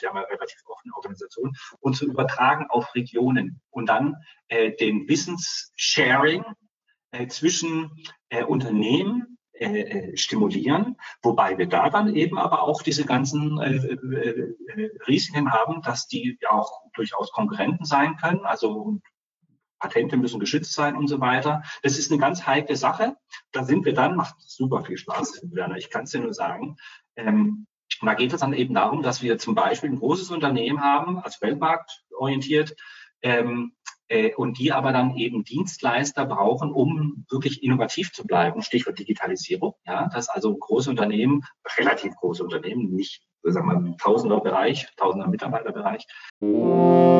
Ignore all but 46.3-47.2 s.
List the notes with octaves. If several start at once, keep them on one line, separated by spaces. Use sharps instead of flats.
G#2
A#2
C3 F3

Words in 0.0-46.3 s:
Wir haben ja relativ offene Organisationen und zu übertragen auf Regionen und dann äh, den Wissenssharing äh, zwischen äh, Unternehmen äh, stimulieren, wobei wir da dann eben aber auch diese ganzen äh, äh, Risiken haben, dass die ja auch durchaus Konkurrenten sein können. Also Patente müssen geschützt sein und so weiter. Das ist eine ganz heikle Sache. Da sind wir dann, macht super viel Spaß, Werner, ich kann es dir nur sagen. Ähm, da geht es dann eben darum, dass wir zum Beispiel ein großes Unternehmen haben, als Weltmarkt orientiert, ähm, äh, und die aber dann eben Dienstleister brauchen, um wirklich innovativ zu bleiben. Stichwort Digitalisierung. Ja, dass also große Unternehmen, relativ große Unternehmen, nicht sagen wir mal, Tausender Bereich, Tausender Mitarbeiterbereich,